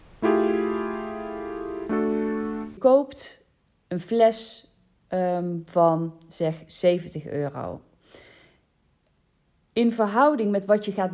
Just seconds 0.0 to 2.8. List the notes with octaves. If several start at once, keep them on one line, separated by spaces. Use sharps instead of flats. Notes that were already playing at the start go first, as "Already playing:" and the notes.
A3 E4 F4 G4 G#4
A3 D4 F#4 A4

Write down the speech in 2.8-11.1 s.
koopt een fles um, van zeg 70 euro. In verhouding met wat je gaat